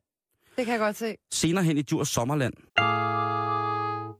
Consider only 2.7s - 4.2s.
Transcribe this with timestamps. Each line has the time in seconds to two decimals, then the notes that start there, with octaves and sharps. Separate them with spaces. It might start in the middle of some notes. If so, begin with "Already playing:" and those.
2.78 A2 G#4 F5 A5 D6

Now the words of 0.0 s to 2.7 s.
Det kan jeg godt se. Senere hen i Djurs Sommerland,